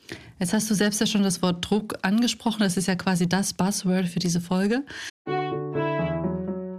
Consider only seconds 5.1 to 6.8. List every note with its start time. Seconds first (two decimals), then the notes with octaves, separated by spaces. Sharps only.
5.27 D3 F#4
5.52 D3
5.75 D3 E4
5.99 E2
6.24 F#3
6.48 F#3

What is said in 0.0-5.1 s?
Jetzt hast du selbst ja schon das Wort Druck angesprochen. Das ist ja quasi das Buzzword für diese Folge.